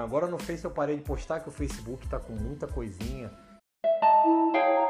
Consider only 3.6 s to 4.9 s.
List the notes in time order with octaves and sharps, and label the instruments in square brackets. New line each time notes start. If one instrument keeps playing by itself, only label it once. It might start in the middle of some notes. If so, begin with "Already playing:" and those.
[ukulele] E5
D#5 A5 A#5
[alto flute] E4
[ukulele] G#4 F5 G5 [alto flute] C#5
[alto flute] A#5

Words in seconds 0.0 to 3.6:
Agora no Face eu parei de postar que o Facebook tá com muita coisinha,